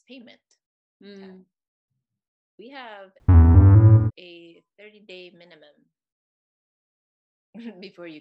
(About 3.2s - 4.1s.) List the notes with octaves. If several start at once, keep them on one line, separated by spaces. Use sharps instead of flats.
F#2
E2
G2
A2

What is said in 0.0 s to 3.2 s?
payment mm. okay. we have